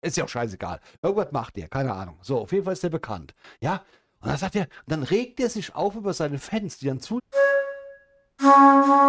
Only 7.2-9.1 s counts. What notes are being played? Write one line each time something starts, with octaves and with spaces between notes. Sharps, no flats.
C#5
C#4
C#4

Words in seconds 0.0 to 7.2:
Ist ja auch scheißegal. Irgendwas macht der, keine Ahnung. So, auf jeden Fall ist der bekannt. Ja, und dann sagt er, dann regt er sich auf über seine Fans, die dann zu